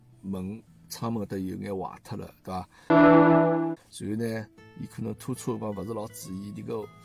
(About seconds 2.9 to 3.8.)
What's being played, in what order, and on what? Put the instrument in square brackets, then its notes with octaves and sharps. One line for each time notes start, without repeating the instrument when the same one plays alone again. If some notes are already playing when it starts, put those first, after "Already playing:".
Already playing: [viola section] E3 [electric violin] D4